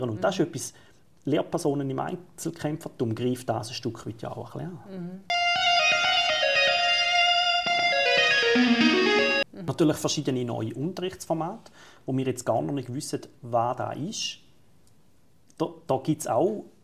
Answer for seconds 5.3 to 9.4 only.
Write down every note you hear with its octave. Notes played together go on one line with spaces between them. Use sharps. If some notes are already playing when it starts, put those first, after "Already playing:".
Already playing: F5
F#5
F5
D#5
F5
F#5
F5
D#5
C#5
D#5
F5
F5
F5
C#5
B4
D#5
C#5
A#4
B3
A#3
D#4
F#4
G#4
C#5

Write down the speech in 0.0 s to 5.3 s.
Ja. Und das ist mhm. etwas, Lehrpersonen im Einzelkämpfertum greift das ein Stück weit ja auch ein bisschen.